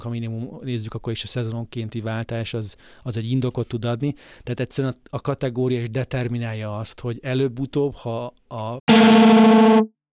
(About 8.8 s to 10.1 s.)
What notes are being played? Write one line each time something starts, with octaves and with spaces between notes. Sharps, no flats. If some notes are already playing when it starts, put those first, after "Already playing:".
A3 A#3